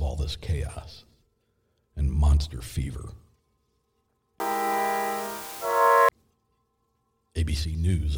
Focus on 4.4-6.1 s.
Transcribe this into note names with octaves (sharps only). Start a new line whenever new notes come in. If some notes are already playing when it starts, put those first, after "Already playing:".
Already playing: G#3 E4 G4 A#4
F4 A#4 C#5 E5